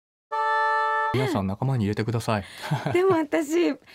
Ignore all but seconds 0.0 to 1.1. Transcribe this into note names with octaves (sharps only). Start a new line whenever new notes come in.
A4 D5